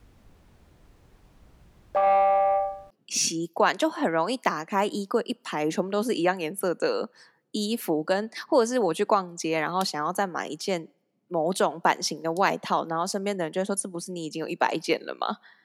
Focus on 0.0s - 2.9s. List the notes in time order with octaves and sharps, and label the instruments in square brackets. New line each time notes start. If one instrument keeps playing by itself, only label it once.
[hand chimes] D5 G5 D6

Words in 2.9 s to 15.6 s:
习惯就很容易打开衣柜，一排全部都是一样颜色的衣服，跟或者是我去逛街，然后想要再买一件某种版型的外套，然后身边的人就会说：“这不是你已经有一百件了吗？”